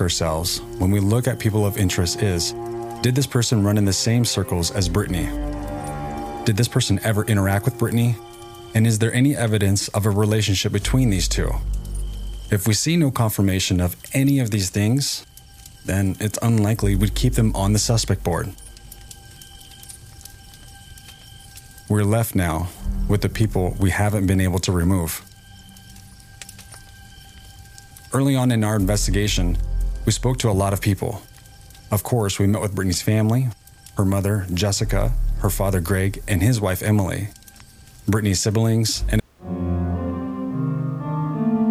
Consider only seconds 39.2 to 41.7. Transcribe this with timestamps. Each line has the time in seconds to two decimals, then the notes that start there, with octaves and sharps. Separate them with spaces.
39.41 F2 F#3
39.90 G3 C4
40.50 C3 D#3
40.99 D#3 D4
41.30 A3 A#3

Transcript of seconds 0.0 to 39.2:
ourselves when we look at people of interest is Did this person run in the same circles as Brittany? Did this person ever interact with Brittany? And is there any evidence of a relationship between these two? If we see no confirmation of any of these things, then it's unlikely we'd keep them on the suspect board. We're left now with the people we haven't been able to remove. Early on in our investigation, we spoke to a lot of people. Of course, we met with Brittany's family, her mother, Jessica, her father, Greg, and his wife, Emily, Brittany's siblings, and